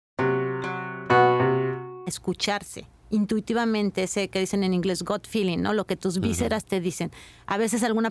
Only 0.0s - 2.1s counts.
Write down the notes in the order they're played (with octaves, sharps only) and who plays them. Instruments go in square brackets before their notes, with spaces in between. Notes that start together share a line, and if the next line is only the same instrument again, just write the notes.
[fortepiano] C3 [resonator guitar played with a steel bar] F#3
[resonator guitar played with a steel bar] F#3
[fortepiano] B2 [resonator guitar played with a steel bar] F#4
[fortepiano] C3